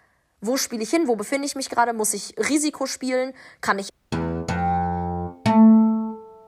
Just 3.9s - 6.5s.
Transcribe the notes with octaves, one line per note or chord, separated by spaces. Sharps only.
E2
F2
A3